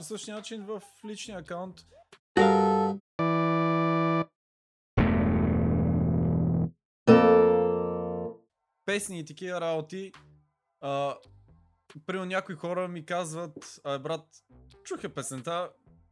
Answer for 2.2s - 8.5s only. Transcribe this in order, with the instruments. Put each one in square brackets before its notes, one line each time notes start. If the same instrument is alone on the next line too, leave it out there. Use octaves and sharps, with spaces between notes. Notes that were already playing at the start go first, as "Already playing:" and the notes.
[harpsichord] G2 [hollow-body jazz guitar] F#4 A#4 F5 [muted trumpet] A4
[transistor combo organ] E3 D5
[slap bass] E1 E2 G2 A3
[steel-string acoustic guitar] F2 A#3 A4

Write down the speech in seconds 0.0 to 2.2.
по същия начин в личния акаунт